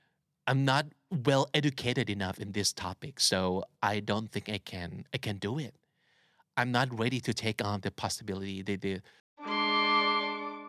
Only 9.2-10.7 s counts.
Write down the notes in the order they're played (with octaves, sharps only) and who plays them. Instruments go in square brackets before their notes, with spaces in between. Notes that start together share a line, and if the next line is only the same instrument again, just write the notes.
[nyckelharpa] G#3 C6 [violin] D4 D6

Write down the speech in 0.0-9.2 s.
I'm not well educated enough in this topic so I don't think I can I can do it I'm not ready to take on the possibility the, the